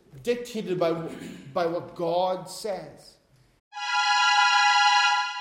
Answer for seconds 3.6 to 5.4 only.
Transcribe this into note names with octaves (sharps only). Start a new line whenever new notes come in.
G#5 B5 F6